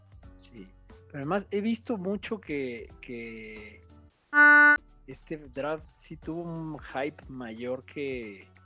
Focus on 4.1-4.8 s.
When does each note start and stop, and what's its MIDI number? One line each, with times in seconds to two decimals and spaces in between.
4.35 4.72 62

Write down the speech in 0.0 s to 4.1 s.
Sí. Pero además he visto mucho que, que